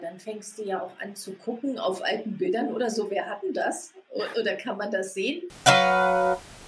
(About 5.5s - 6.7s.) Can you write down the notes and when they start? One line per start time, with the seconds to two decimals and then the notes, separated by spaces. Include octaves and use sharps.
5.66 F#3 B4 F5 F#5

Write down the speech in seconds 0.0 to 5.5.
Dann fängst du ja auch an zu gucken auf alten Bildern oder so. Wer hatten das? Oder kann man das sehen?